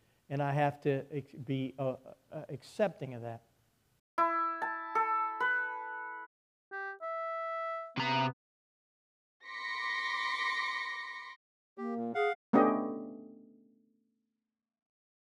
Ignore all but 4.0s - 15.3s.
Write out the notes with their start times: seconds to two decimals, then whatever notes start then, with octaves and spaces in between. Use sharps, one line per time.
4.18 E4
4.62 A5
4.95 A4
5.40 B4
6.72 G4
7.02 E5
7.97 C3 B3 A#5
9.47 B5 C6 D6 A#6 B6 C#7
11.78 A#3 G4
11.97 A#2
12.15 G#4 F5 F#5
12.53 A3 B3 C#4 D4 G4 D#5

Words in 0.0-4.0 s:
and I have to be uh, uh, accepting of that.